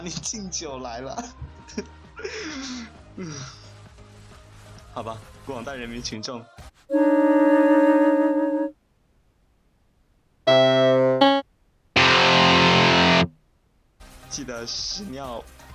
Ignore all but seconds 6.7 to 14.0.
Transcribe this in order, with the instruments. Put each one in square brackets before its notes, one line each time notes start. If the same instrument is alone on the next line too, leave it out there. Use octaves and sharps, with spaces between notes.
[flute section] D4 D#4 C#5
[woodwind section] C3 [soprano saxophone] E5
[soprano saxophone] C#4
[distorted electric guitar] F2 C3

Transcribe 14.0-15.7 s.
记得屎尿。